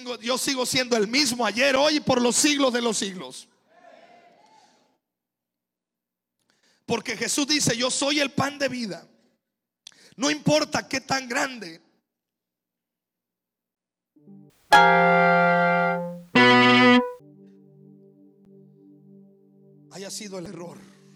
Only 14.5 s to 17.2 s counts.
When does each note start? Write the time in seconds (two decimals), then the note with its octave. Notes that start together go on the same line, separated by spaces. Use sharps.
14.72 F3 G4 A#4 F5 G#5
16.36 B2 B3 B4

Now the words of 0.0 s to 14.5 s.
yo sigo siendo el mismo ayer, hoy y por los siglos de los siglos. Porque Jesús dice, yo soy el pan de vida. No importa qué tan grande